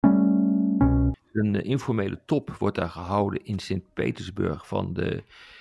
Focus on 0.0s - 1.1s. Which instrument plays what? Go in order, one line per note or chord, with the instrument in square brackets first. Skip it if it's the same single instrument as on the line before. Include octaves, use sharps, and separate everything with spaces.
[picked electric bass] G3 A3 C#4
C2 B2 C#4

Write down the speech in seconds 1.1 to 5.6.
Een informele top wordt daar gehouden in Sint-Petersburg van de,